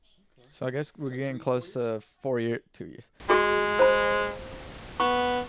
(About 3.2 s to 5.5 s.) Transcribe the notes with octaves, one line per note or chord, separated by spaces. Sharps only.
G#3 F#4 G#4
C5 B5
B3 C#6